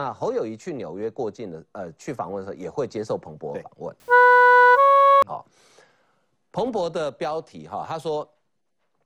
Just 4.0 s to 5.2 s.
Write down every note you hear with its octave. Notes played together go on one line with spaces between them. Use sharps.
B4
C#5